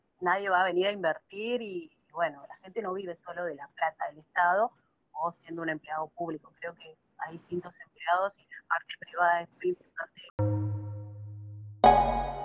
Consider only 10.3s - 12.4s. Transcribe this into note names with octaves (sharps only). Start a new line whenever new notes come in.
G#2
F#1 F#5 G#5